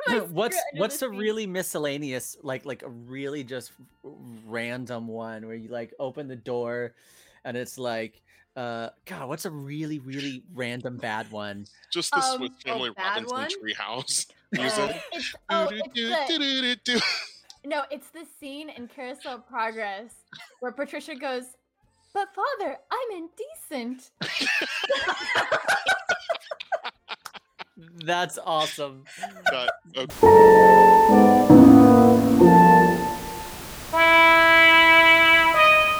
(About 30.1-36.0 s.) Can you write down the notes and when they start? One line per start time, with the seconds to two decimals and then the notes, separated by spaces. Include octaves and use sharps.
30.23 F#1 G#2 A4 A5 A#5
31.08 G#2 B3 D5
31.50 A1 E2 A#3 B3
32.41 G1 A#2 F3 A5
33.94 E4
35.54 D#5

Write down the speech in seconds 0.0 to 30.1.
what's what's a really miscellaneous like like a really just random one where you like open the door and it's like uh god what's a really really random bad one Just the Um, Swiss Family Robinson one? treehouse music. it's, oh, it's the, no, it's the scene in Carousel of Progress where Patricia goes, "But father, I'm indecent." that's awesome That- okay.